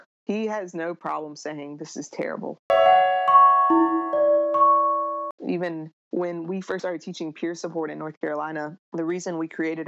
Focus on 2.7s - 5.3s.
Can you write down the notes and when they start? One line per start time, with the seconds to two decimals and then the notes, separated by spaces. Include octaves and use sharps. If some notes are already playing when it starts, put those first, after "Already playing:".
Already playing: C#5 E5 F#5
2.86 F#5
3.28 C#6
3.70 E4
4.13 D5
4.54 C#6